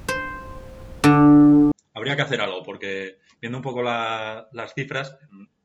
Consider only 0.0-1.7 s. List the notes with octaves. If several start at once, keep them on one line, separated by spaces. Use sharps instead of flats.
C5
D3